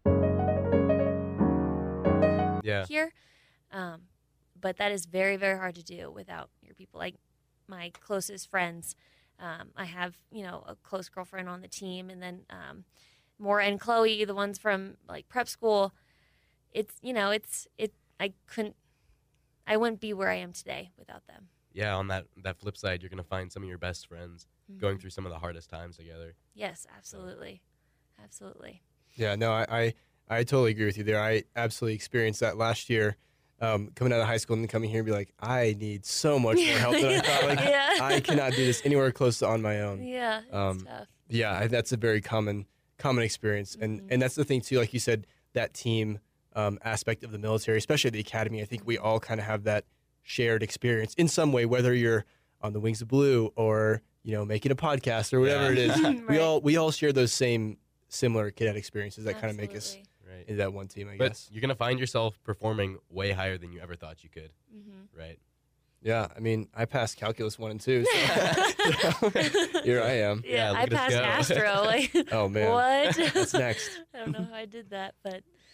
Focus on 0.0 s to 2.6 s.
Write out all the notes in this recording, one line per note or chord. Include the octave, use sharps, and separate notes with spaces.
F#1 F#2 C#3 G#3 C#5
D#5
F#5
D#5
C#5
A#4
F#2 C#3 G#3 C#5
D#5
C#5
D#5
D#2 C#3 F#3
F#2 D#3 G#3 C#5
D#5
F#5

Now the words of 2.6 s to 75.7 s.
Yeah. here, um, but that is very very hard to do without your people. Like my closest friends, um, I have you know a close girlfriend on the team, and then um, Maura and Chloe, the ones from like prep school. It's you know it's it. I couldn't. I wouldn't be where I am today without them. Yeah, on that that flip side, you're gonna find some of your best friends Mm-hmm. going through some of the hardest times together. Yes, absolutely. Absolutely. Yeah, no, I, I, I totally agree with you there. I absolutely experienced that last year, um, coming out of high school and then coming here and be like, I need so much more help than I thought. Like, Yeah. I cannot do this anywhere close to on my own. Yeah, Um, tough. Yeah, I, that's a very common common experience, and Mhm. and that's the thing too. Like you said, that team um, aspect of the military, especially the academy. I think we all kind of have that shared experience in some way, whether you're on the wings of blue or you know making a podcast or whatever it is. We all we all share those same similar cadet experiences that kind of make us Absolutely. Right. into that one team. I But guess. you're gonna find yourself performing way higher than you ever thought you could. Mhm. Right. Yeah, I mean, I passed calculus one and two. So here I am. Yeah, Yeah, I passed. Astro. Like, Oh man, what? What's next? I don't know how I did that, but